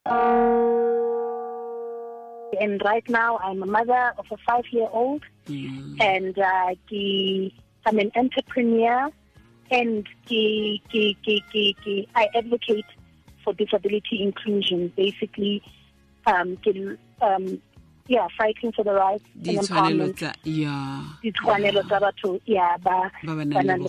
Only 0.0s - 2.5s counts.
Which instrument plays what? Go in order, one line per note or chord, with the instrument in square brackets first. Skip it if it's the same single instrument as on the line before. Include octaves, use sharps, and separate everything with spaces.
[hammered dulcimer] A#3 F#5 G#5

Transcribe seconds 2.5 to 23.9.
And right now, I'm a mother of a five-year-old, and uh, ke, I'm an entrepreneur, and ke, ke, ke, ke, ke, I advocate for disability inclusion. Basically, um, ke, um, yeah, fighting for the rights and ditshwanelo empowerment. tsa ya ditshwanelo tsa batho ya ba Ba ba le bogole.